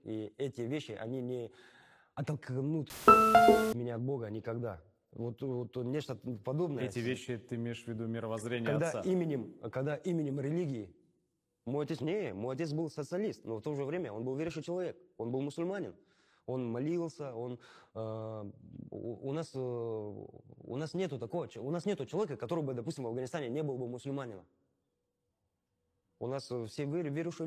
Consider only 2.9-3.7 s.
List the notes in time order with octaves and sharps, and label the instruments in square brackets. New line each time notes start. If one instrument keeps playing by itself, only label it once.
[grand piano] A3 [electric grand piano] E6
[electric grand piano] F5
[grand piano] A3